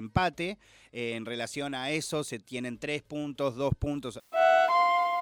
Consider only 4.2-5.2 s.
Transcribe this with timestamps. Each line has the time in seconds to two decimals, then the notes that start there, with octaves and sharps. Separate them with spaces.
4.34 E5 F#5
4.71 F5 C6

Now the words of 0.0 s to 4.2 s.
empate. Eh, en relación a eso se tienen tres puntos, dos puntos.